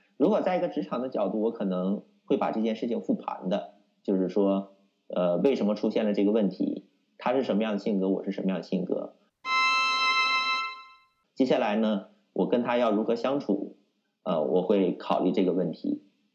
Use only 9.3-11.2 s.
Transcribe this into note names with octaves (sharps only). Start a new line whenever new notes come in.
C6 E6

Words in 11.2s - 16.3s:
接下来呢，我跟他要如何相处？呃，我会考虑这个问题，